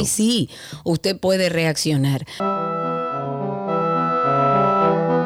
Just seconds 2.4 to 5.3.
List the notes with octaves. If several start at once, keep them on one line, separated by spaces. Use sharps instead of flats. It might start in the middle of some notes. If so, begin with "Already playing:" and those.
Already playing: G3 E5
E3
B3
C#3
G3
E3 E5
B3
C#3
G3
E3
B3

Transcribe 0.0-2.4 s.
ahí sí usted puede reaccionar.